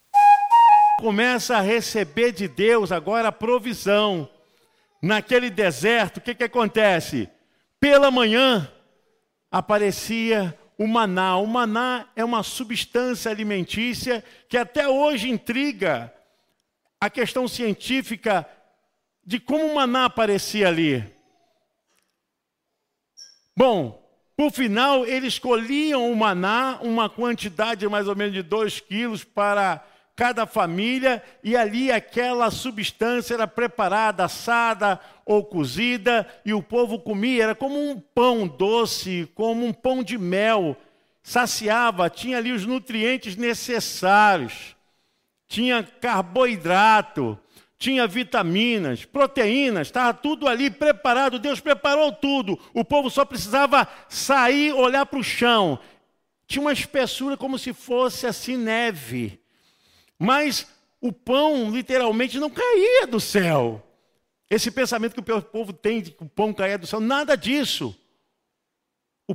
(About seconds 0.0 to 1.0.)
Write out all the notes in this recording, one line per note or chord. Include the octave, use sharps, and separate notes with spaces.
G#5
A#5
G#5